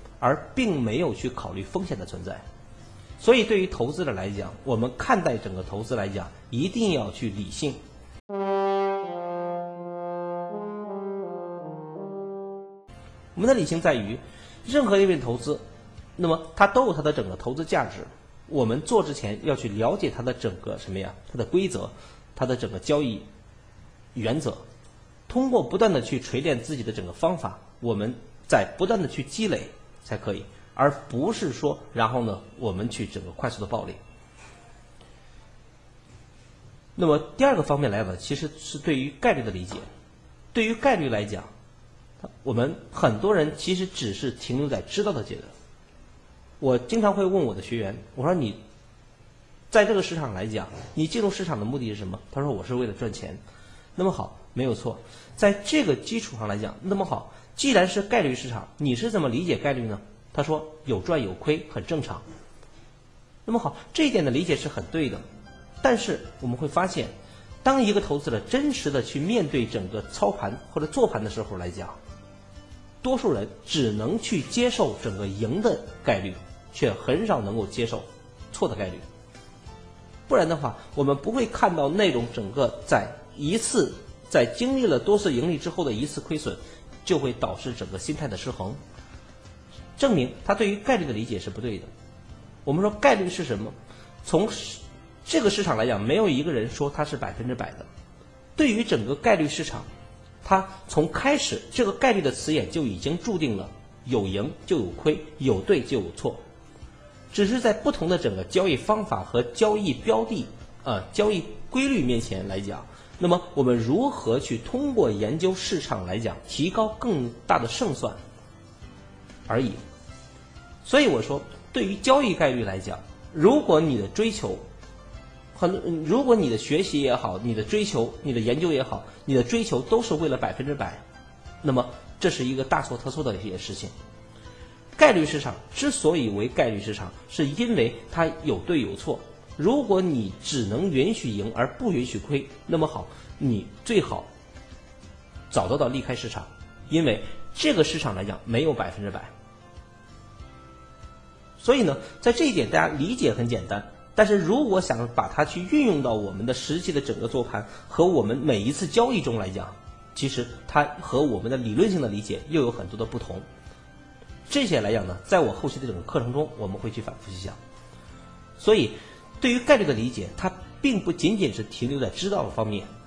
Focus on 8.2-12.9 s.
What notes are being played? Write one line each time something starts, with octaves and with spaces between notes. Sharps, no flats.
G3
F3
F3
G#3
G3
F3
D#3
G3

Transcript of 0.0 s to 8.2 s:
而并没有去考虑风险的存在。所以对于投资者来讲，我们看待整个投资来讲，一定要去理性。